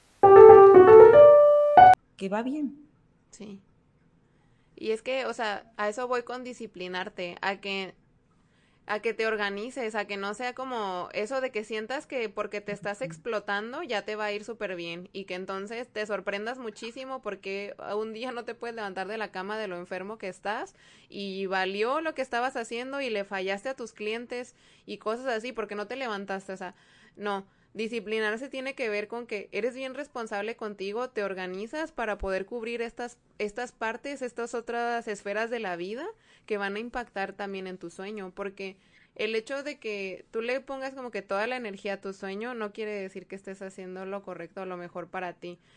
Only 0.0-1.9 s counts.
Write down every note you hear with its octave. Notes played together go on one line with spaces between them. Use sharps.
G4
A4
G4
F#4
A4
A#4
D5
F#5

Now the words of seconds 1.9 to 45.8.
que va bien. Sí. Y es que, o sea, a eso voy con disciplinarte, a que a que te organices, a que no sea como eso de que sientas que porque te estás explotando ya te va a ir súper bien y que entonces te sorprendas muchísimo porque un día no te puedes levantar de la cama de lo enfermo que estás y valió lo que estabas haciendo y le fallaste a tus clientes y cosas así porque no te levantaste, o sea, no, disciplinarse tiene que ver con que eres bien responsable contigo, te organizas para poder cubrir estas, estas partes, estas otras esferas de la vida que van a impactar también en tu sueño, porque el hecho de que tú le pongas como que toda la energía a tu sueño no quiere decir que estés haciendo lo correcto o lo mejor para ti.